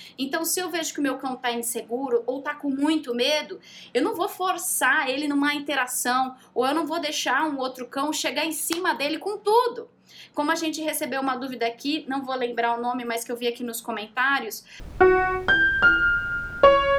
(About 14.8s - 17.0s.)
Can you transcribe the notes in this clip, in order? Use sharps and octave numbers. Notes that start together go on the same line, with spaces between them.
F#4
G6
F6
C#5